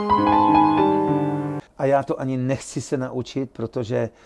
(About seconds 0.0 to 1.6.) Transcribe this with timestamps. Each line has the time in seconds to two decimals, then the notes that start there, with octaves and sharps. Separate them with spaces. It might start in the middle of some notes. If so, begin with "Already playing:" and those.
Already playing: G#3 C6
0.10 B5
0.17 G#2
0.27 G#5
0.32 A5
0.48 D#3
0.55 G#5
0.77 G3 A5
1.07 D3